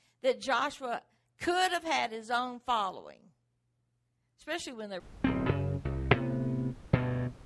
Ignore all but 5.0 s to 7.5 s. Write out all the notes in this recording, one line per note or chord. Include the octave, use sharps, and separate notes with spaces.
D1 B1 C4
F#2 C#3
C2
A2 C3 B3
D2 G2 B2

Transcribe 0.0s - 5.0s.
that Joshua could have had his own following? Especially when they